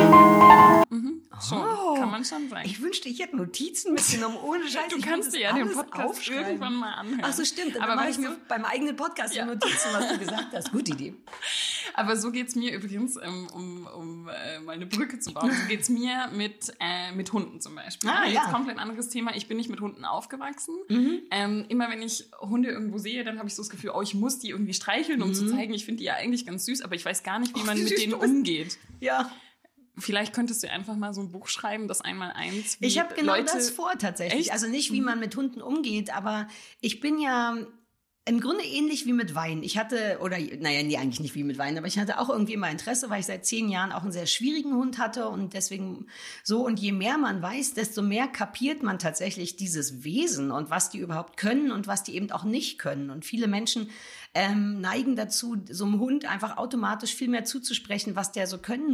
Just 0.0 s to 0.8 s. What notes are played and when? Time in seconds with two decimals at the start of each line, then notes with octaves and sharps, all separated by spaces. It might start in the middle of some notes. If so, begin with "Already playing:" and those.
Already playing: E3 G#3 D#4
0.12 C6
0.41 C6
0.50 A5
0.58 C6
0.69 E4